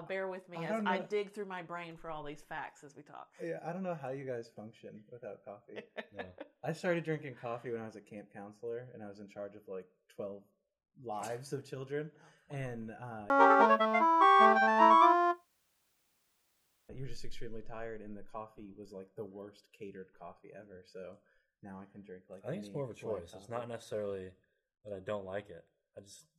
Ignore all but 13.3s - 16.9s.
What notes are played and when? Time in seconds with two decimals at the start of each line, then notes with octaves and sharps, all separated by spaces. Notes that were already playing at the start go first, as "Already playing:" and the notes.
Already playing: C#4
13.39 G4 A#4
13.49 A4
13.59 A3 A#4
13.69 C#5
13.79 A3 E5
13.94 F5
14.00 E4
14.21 G4 C#6
14.40 A3
14.55 G5
14.61 A3
14.67 A5
14.78 E4 A#5
14.90 C#6
15.01 F4 D6